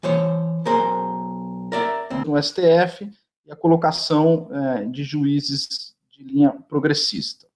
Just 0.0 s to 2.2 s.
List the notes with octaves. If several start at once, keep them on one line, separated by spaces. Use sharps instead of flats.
E3 C5 C#5
B1 G#4 A#4 C5
A#4 D5 E5
D2 C4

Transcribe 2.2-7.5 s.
no STF e a colocação é, de juízes de linha progressista.